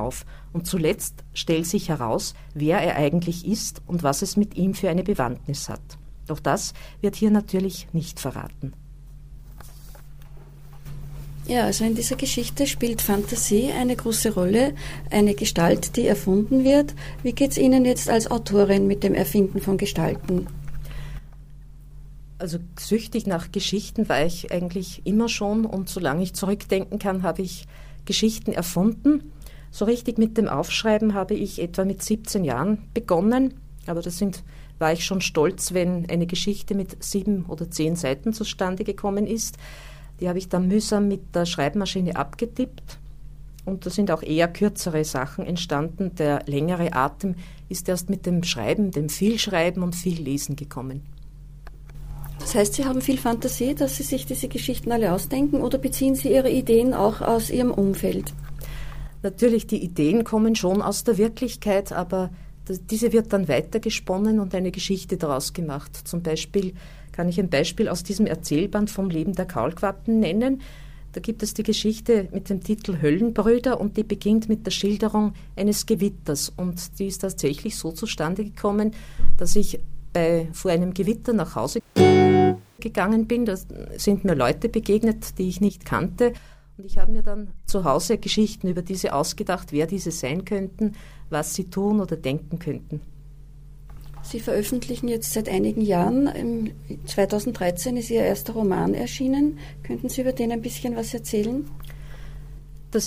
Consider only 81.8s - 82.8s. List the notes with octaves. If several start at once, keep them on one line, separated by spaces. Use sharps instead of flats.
G2 D3 F#4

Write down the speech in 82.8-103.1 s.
gegangen bin. Da sind mir Leute begegnet, die ich nicht kannte. Und ich habe mir dann zu Hause Geschichten über diese ausgedacht, wer diese sein könnten, was sie tun oder denken könnten. Sie veröffentlichen jetzt seit einigen Jahren. 2013 ist Ihr erster Roman erschienen. Könnten Sie über den ein bisschen was erzählen? Das